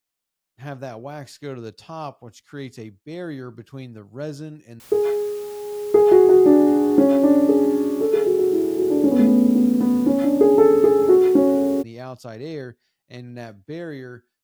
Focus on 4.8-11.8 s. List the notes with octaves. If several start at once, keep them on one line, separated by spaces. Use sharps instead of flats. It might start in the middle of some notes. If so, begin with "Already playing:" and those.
G#4
G#4
F#4
F#4
D4
C#4
D4
G#4
A4
G#4
F#4
F#4
E4
F#4
D4
C#4
B3
A3
B3
B3
B3
C#4
D4
G#4
A4
G#4
F#4
C#4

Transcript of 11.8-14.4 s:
the outside air. And that barrier